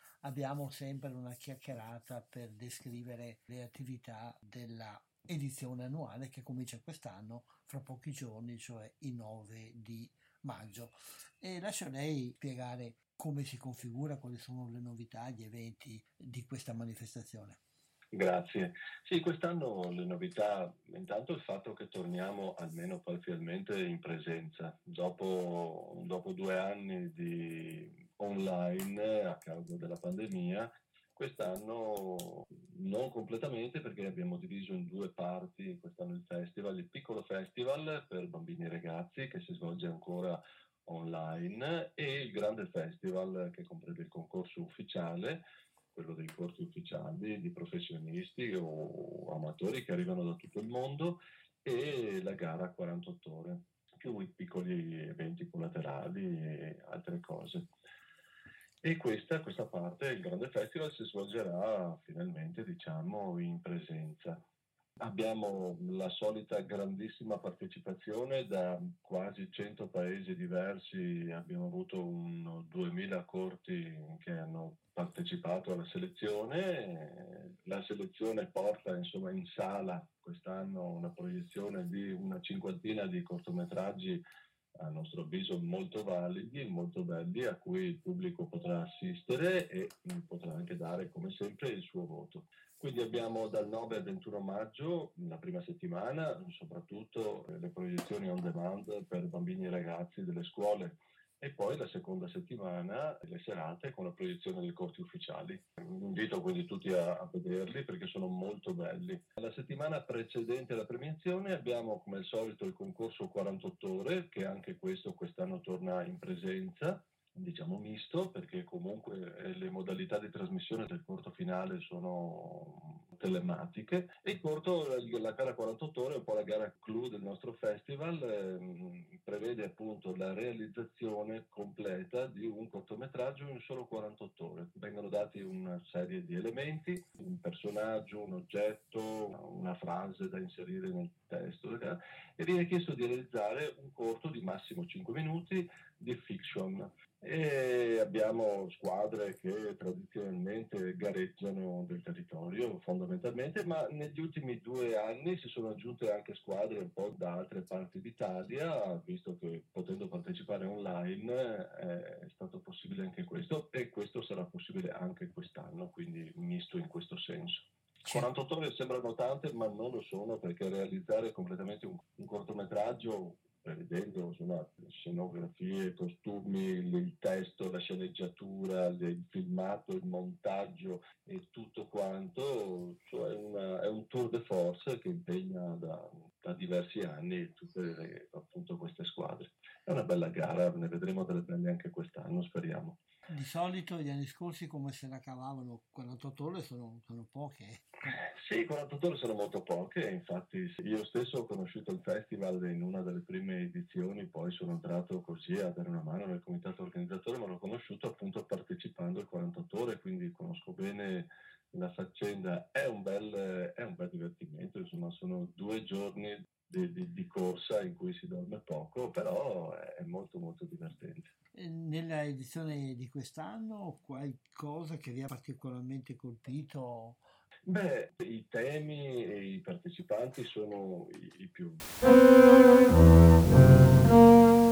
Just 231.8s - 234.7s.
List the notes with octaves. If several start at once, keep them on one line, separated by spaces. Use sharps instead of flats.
B3 C4
E2
F#1 C3
A#3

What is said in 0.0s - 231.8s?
abbiamo sempre una chiacchierata per descrivere le attività della edizione annuale che comincia quest'anno fra pochi giorni, cioè il 9 di maggio. E lascio lei spiegare come si configura, quali sono le novità, gli eventi di questa manifestazione. Grazie. Sì, quest'anno le novità, intanto il fatto che torniamo almeno parzialmente in presenza. Dopo, dopo due anni di online a causa della pandemia, quest'anno non completamente perché abbiamo diviso in due parti quest'anno il festival, il piccolo festival per bambini e ragazzi che si svolge ancora online e il grande festival che comprende il concorso ufficiale quello dei corsi ufficiali di professionisti o amatori che arrivano da tutto il mondo e la gara a 48 ore, più i piccoli eventi collaterali e altre cose. E questa, questa parte, il grande festival, si svolgerà finalmente diciamo, in presenza. Abbiamo la solita grandissima partecipazione da quasi 100 paesi diversi, abbiamo avuto un 2000 corti che hanno partecipato alla selezione. La selezione porta insomma, in sala quest'anno una proiezione di una cinquantina di cortometraggi a nostro avviso molto validi, molto belli, a cui il pubblico potrà assistere e potrà anche dare come sempre il suo voto. Quindi abbiamo dal 9 al 21 maggio, la prima settimana, soprattutto le proiezioni on demand per bambini e ragazzi delle scuole e poi la seconda settimana le serate con la proiezione dei corti ufficiali. Invito quindi tutti a, a, vederli perché sono molto belli. La settimana precedente alla premiazione abbiamo come al solito il concorso 48 ore che anche questo quest'anno torna in presenza diciamo misto perché comunque eh, le modalità di trasmissione del corto finale sono telematiche e il corto, la gara 48 ore, un po' la gara clou del nostro festival, eh, prevede appunto la realizzazione completa di un cortometraggio in solo 48 ore. Vengono dati una serie di elementi, un personaggio, un oggetto, una frase da inserire nel testo e viene chiesto di realizzare un corto di massimo 5 minuti di fiction e abbiamo squadre che tradizionalmente gareggiano del territorio fondamentalmente, ma negli ultimi due anni si sono aggiunte anche squadre un po' da altre parti d'Italia, visto che potendo partecipare online eh, è stato possibile anche questo e questo sarà possibile anche quest'anno, quindi misto in questo senso. 48 ore sembrano tante, ma non lo sono perché realizzare completamente un, un cortometraggio prevedendo insomma, scenografie, costumi, il testo, la sceneggiatura, il filmato, il montaggio e tutto quanto, cioè una, è un tour de force che impegna da, da diversi anni tutte le, appunto, queste squadre. È una bella gara, ne vedremo delle belle anche quest'anno, speriamo. Di solito gli anni scorsi come se la cavavano 48 ore sono, sono poche. Sì, 48 ore sono molto poche, infatti io stesso ho conosciuto il festival in una delle prime edizioni, poi sono entrato così a dare una mano nel comitato organizzatore, ma l'ho conosciuto appunto partecipando al 48 ore, quindi conosco bene la faccenda. È un bel, è un bel divertimento, insomma sono due giorni di, di, di, corsa in cui si dorme poco, però è molto molto divertente. Nella edizione di quest'anno qualcosa che vi ha particolarmente colpito? Beh, i temi e i partecipanti sono i, più